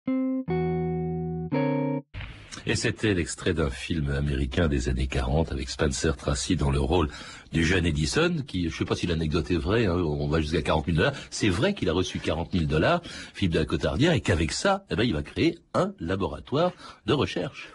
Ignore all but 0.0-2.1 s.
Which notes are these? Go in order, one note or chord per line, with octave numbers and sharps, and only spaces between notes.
C4
E2 F#4
D3 C4 A#4 C#5